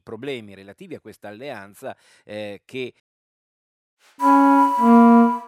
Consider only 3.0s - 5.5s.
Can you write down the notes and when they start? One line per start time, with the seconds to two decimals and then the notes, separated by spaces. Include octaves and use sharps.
4.21 C#4 B5
4.80 A#3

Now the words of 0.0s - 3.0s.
problemi relativi a questa alleanza eh, che